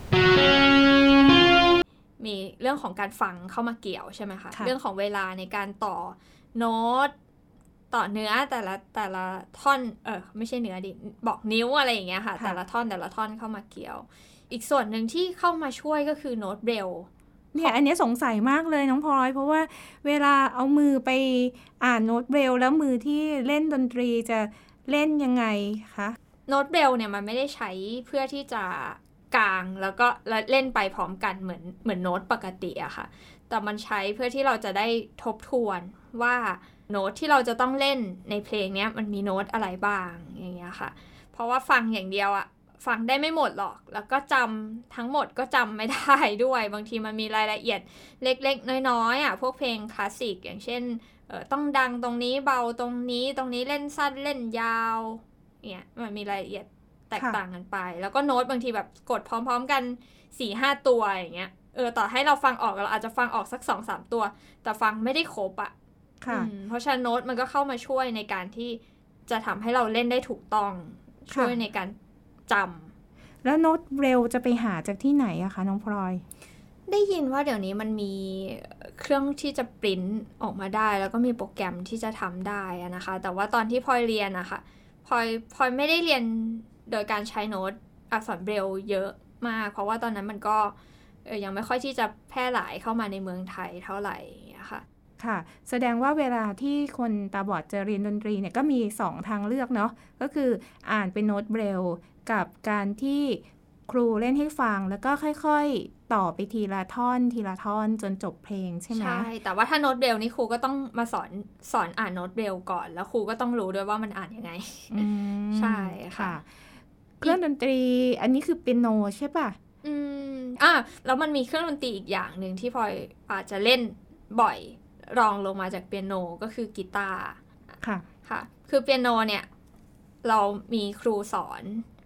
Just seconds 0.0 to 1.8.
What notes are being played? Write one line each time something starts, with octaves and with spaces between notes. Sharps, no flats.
F#3
C#4
F4